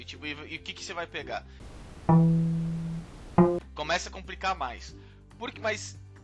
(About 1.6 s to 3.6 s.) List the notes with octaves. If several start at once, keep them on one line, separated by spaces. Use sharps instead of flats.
E3
F3